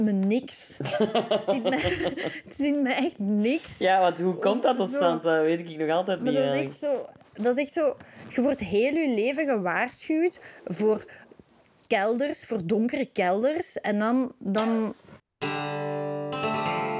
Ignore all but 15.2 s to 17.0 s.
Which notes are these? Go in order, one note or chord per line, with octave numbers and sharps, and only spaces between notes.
D3 G3
C4
A3
G3
F3